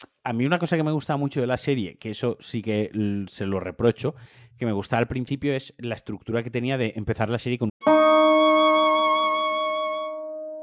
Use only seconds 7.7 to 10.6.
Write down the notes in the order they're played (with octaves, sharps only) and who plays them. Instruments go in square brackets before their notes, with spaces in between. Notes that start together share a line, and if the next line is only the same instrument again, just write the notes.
[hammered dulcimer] D#4 [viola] C#6